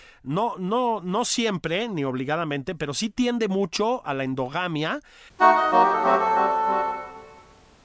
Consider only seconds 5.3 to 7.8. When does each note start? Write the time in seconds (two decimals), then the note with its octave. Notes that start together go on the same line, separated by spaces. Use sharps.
5.40 A3 D#4 F#4 F#5
5.56 D#5
5.71 F#3 A#3 D#4 F#4
5.82 G4
5.93 A4
6.03 F#3 A3 C4 F#4 G4
6.19 A4
6.35 G3 C4 F#4
6.67 G3 C4 F#4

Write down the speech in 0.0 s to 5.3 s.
no, no, no siempre, ni obligadamente, pero sí tiende mucho a la endogamia